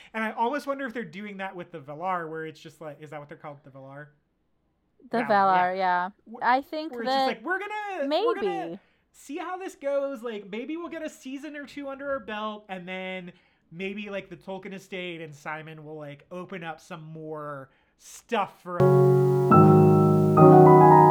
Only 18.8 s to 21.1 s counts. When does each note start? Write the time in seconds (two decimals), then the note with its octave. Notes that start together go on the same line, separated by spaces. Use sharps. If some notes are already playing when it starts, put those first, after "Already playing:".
Already playing: C#3 F#3 C#4
19.50 G#2 D#3 F#3 E6
20.37 D#3 F#3 C#4 D#6
20.52 F#5
20.66 B5
20.81 G#5
20.91 A#5